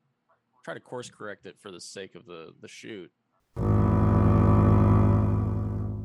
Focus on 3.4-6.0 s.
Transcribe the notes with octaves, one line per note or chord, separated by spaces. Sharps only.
G#1 E2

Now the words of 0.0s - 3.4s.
try to course correct it for the sake of the the shoot